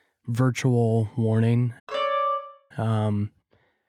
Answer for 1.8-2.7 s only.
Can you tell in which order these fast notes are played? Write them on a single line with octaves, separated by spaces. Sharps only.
E6 C#5 D5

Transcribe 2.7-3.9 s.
Um,